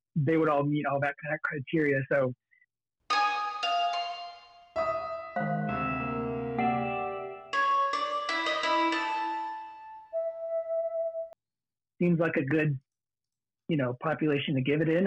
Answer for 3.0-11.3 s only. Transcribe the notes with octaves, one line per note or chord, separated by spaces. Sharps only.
G#5 D#6
F5
C6
E5 D#6
D#3 G#3 C5 F5
D2 C3 C4 E5
A#3
G4 D5 E5 F#5
C#5
D5
E4
D#5
E4
A5
E5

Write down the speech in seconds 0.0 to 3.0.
they would all meet all that kind of criteria. So